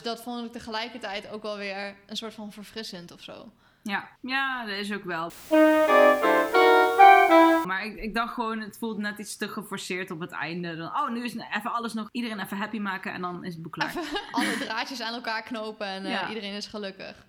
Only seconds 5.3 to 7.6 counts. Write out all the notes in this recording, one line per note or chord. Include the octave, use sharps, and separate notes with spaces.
D#4
C4 D#4 F#4 G#4 D5
G3 D4 E4 F4 A4 C5
D#4 E4 F#4 A#4
F4 G4 F#5 G5
E4